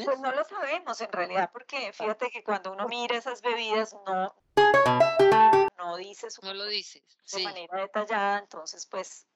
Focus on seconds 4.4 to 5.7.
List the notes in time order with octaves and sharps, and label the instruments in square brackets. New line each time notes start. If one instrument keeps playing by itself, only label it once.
[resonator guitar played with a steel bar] G#4
C#5
B2
E5
G4
A3
G4